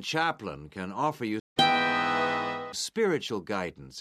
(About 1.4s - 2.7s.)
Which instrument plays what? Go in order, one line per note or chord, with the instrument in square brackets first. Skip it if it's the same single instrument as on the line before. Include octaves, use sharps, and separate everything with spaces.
[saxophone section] G#2 E3 B3 [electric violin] D#5 E5 [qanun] G5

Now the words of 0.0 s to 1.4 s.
chaplain can offer you